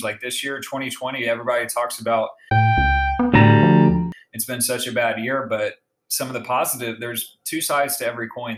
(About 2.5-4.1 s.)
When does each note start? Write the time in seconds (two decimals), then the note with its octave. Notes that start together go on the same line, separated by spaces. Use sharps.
2.51 A2 G5
2.77 C#2
3.19 B3
3.34 D2 A2 G3 A#5
3.63 F3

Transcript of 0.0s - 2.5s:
Like this year, 2020, everybody talks about